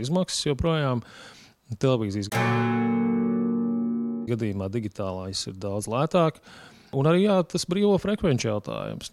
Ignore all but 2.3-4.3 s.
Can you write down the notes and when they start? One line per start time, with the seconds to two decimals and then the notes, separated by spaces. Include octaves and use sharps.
2.32 A#2 D3 F#3